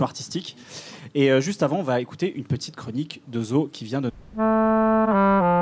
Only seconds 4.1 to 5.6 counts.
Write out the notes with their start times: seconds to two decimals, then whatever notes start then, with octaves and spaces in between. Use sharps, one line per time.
4.36 A3
5.07 A3
5.13 G3
5.41 F3